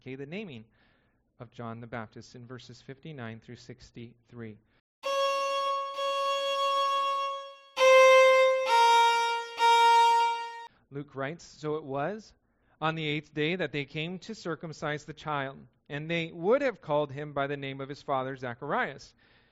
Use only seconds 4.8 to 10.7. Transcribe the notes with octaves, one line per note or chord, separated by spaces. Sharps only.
C#5
C#5
C5
A#4
A#4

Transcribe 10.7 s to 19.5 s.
Luke writes So it was on the eighth day that they came to circumcise the child and they would have called him by the name of his father Zacharias.